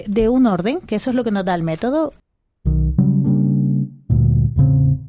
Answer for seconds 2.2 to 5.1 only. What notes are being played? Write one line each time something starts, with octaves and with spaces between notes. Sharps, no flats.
B1 D#3
C#3 F#3 G3
C#3 G3 A#3 D4
D2 G2 A#2
E1 A2 C#3 C4